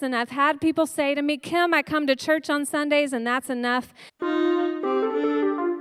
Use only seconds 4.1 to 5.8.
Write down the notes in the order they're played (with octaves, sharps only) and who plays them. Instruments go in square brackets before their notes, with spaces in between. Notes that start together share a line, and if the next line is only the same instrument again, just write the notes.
[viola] D#4 [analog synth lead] F4
[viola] C4 [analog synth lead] G4
[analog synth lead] A4
[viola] D4
[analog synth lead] A4
G4
F4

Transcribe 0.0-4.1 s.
And I've had people say to me, Kim, I come to church on Sundays and that's enough.